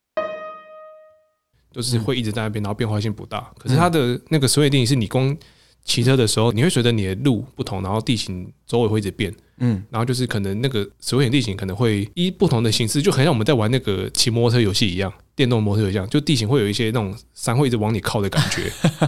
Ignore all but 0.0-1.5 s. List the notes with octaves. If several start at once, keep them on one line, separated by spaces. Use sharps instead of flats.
D#5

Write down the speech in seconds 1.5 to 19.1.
就是会一直在那边，然后变化性不大。可是它的那个石灰岩地形是你光骑车的时候，你会随着你的路不同，然后地形周围会一直变。嗯，然后就是可能那个石灰岩地形可能会依不同的形式，就很像我们在玩那个骑摩托车游戏一样，电动摩托车一样，就地形会有一些那种山会一直往你靠的感觉。